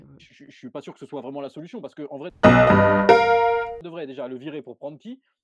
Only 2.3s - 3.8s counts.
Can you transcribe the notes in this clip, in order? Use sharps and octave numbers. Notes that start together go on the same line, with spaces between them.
B1 D#5 F#6
G2 D#5
A#4 F5